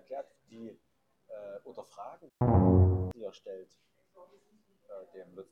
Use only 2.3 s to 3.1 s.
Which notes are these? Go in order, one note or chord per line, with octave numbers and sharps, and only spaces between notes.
B2
A#2
F#2